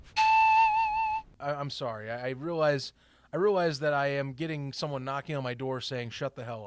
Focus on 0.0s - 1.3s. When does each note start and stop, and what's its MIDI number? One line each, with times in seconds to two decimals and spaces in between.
0.17 1.17 81